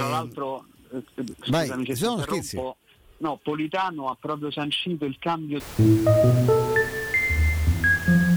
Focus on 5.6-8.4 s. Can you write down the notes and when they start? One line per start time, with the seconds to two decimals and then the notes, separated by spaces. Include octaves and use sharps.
5.79 A2
6.07 D#5
6.24 B2
6.48 A4
6.76 A6
7.14 C7
7.30 D#2
7.67 E2
7.84 G#6
8.08 F3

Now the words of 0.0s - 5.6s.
Tra l'altro Vai, scusami sono scherzi. No, Politano ha proprio sancito il cambio